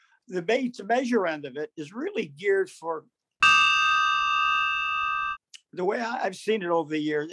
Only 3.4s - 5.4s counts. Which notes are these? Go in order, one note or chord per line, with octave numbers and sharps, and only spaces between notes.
D6 D#6 G6 E7 F7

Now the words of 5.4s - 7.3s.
the way I've seen it over the years.